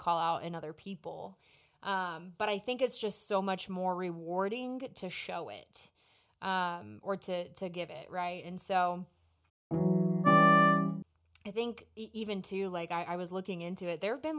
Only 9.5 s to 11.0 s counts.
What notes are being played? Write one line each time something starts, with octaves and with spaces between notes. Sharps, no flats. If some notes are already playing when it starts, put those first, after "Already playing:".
E3 F#3
E3 G3 C#4 D5